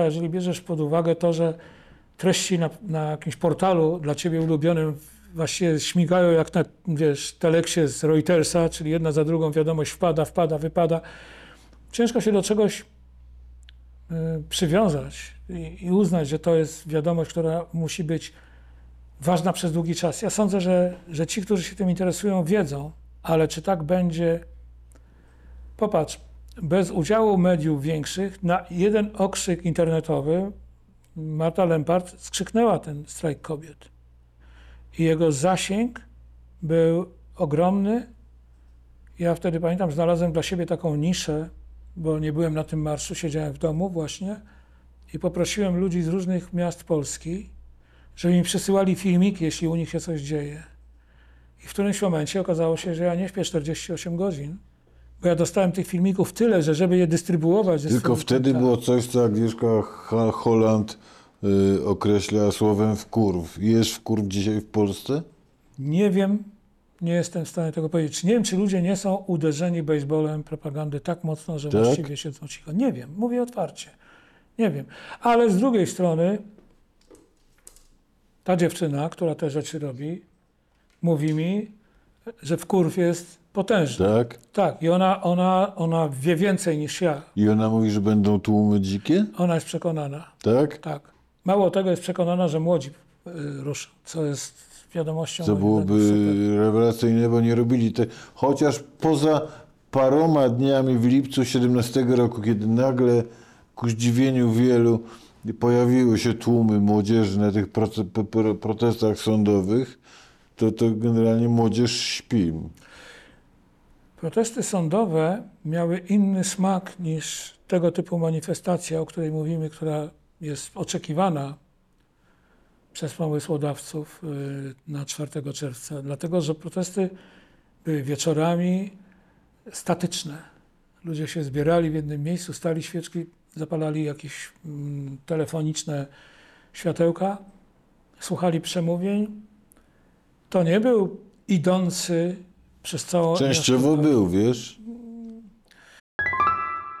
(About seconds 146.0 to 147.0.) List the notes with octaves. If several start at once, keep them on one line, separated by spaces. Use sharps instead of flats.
G#6
B6
C6
D6
E6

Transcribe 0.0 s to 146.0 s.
jeżeli bierzesz pod uwagę to, że treści na, na jakimś portalu dla ciebie ulubionym właściwie śmigają jak na, wiesz, teleksie z Reutersa, czyli jedna za drugą wiadomość wpada, wpada, wypada. Ciężko się do czegoś y, przywiązać i, i uznać, że to jest wiadomość, która musi być ważna przez długi czas. Ja sądzę, że, że ci, którzy się tym interesują, wiedzą, ale czy tak będzie? Popatrz, bez udziału mediów większych na jeden okrzyk internetowy Marta Lempart skrzyknęła ten strajk kobiet. I jego zasięg był ogromny. Ja wtedy pamiętam, znalazłem dla siebie taką niszę, bo nie byłem na tym marszu, siedziałem w domu właśnie i poprosiłem ludzi z różnych miast Polski, żeby mi przysyłali filmiki, jeśli u nich się coś dzieje. I w którymś momencie okazało się, że ja nie śpię 48 godzin, bo ja dostałem tych filmików tyle, że żeby je dystrybuować... Tylko wtedy konta- było coś, co Agnieszka Ho- Holland y, określa słowem wkurw. Jest wkurw dzisiaj w Polsce? Nie wiem, nie jestem w stanie tego powiedzieć. Nie wiem, czy ludzie nie są uderzeni baseballem propagandy tak mocno, że Tak? właściwie siedzą cicho. Nie wiem, mówię otwarcie. Nie wiem. Ale z drugiej strony ta dziewczyna, która te rzeczy robi, mówi mi, że wkurw jest potężny. Tak? Tak, i ona, ona, ona wie więcej niż ja. I ona mówi, że będą tłumy dzikie? Ona jest przekonana. Tak? Tak. Mało tego jest przekonana, że młodzi y, ruszą, co jest wiadomością. Co byłoby rewelacyjne, bo nie robili te. Chociaż poza paroma dniami w lipcu 17 roku, kiedy nagle ku zdziwieniu wielu pojawiły się tłumy młodzieży na tych protestach sądowych, to, to generalnie młodzież śpi. Protesty sądowe miały inny smak niż tego typu manifestacja, o której mówimy, która jest oczekiwana przez pomysłodawców y, na 4 czerwca, dlatego że protesty były wieczorami statyczne. Ludzie się zbierali w jednym miejscu, stali świeczki, zapalali jakieś mm, telefoniczne światełka, słuchali przemówień. To nie był idący przez całą. Częściowo miasto- był, wiesz?